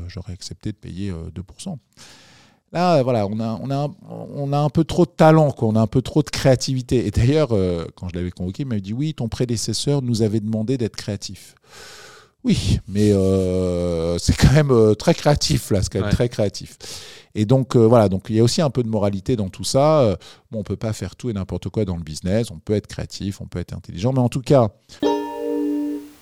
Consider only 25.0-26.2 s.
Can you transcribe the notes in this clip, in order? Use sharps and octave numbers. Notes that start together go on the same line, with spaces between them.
D4 G#4 A#4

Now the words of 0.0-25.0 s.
j'aurais accepté de payer euh, 2%. Là, voilà, on a, on, a, on a un peu trop de talent, quoi. on a un peu trop de créativité. Et d'ailleurs, euh, quand je l'avais convoqué, il m'avait dit, oui, ton prédécesseur nous avait demandé d'être créatif. Oui, mais euh, c'est quand même euh, très créatif, là, c'est quand même Ouais. très créatif. Et donc, euh, voilà, donc il y a aussi un peu de moralité dans tout ça. Bon, on peut pas faire tout et n'importe quoi dans le business, on peut être créatif, on peut être intelligent, mais en tout cas,